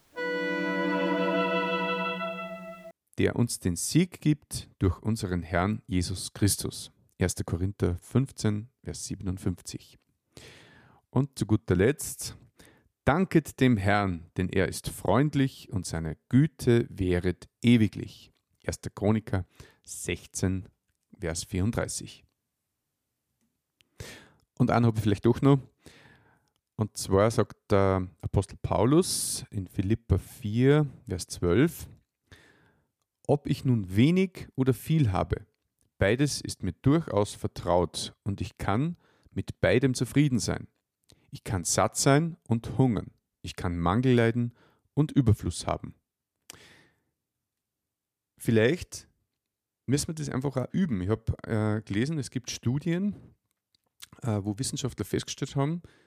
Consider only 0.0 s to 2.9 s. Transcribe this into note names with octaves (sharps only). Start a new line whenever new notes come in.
F3 F#3 D4 E4 B4
E5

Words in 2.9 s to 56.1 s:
der uns den Sieg gibt durch unseren Herrn Jesus Christus. 1. Korinther 15, Vers 57. Und zu guter Letzt, danket dem Herrn, denn er ist freundlich und seine Güte währet ewiglich. 1. Chroniker 16, Vers 34. Und einen habe ich vielleicht doch noch. Und zwar sagt der Apostel Paulus in Philippa 4, Vers 12, ob ich nun wenig oder viel habe, beides ist mir durchaus vertraut und ich kann mit beidem zufrieden sein. Ich kann satt sein und hungern. Ich kann Mangel leiden und Überfluss haben. Vielleicht müssen wir das einfach auch üben. Ich habe äh, gelesen, es gibt Studien, äh, wo Wissenschaftler festgestellt haben,